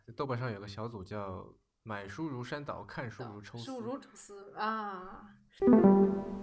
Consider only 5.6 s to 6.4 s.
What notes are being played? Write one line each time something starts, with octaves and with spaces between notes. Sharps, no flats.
G4
B3
A3
F4
G3